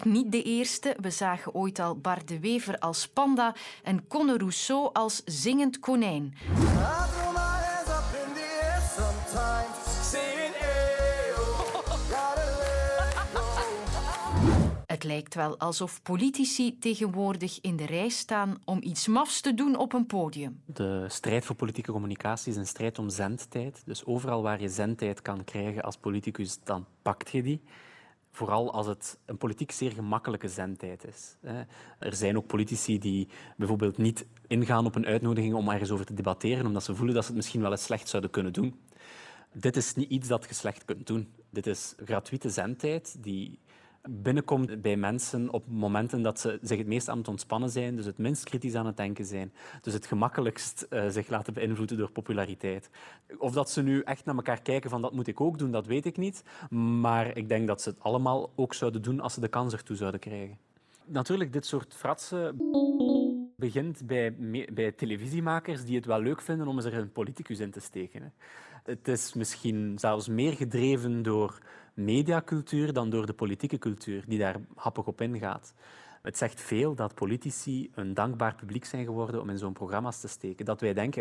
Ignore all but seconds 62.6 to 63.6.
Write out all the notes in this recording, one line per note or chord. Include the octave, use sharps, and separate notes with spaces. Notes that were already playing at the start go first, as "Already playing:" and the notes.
Already playing: D4 E4
C#4
B3
C#4
B3